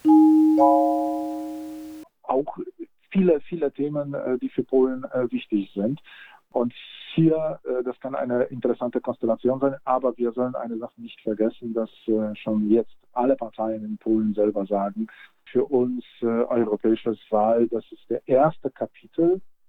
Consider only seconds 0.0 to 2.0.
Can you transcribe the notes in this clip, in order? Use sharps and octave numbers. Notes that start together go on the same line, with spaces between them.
D#4 G#5
C#5 F5 G#5 B5